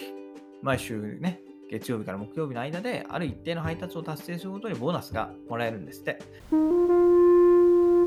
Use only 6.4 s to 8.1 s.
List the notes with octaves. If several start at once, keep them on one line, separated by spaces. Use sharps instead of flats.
D#4
F4
F4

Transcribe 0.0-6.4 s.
毎週ね、月曜日から木曜日の間で、ある一定の配達を達成することにボーナスがもらえるんですって。